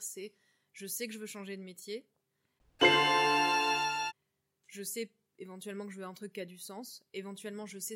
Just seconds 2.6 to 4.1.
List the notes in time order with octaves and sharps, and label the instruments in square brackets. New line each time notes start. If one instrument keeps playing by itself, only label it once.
[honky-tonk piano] D3 F4 C5 [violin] A5 F6 [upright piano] C7 F#7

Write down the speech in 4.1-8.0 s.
je sais éventuellement que je veux un truc qui a du sens, éventuellement je sais